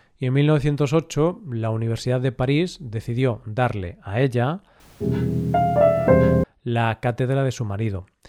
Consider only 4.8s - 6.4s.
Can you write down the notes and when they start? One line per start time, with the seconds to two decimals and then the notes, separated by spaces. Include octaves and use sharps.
5.00 E1 E2 C3 E3 G3
5.54 F5
5.76 D5
5.81 E5
6.07 E1 E2 C3 G3 C5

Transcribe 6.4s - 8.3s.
la cátedra de su marido,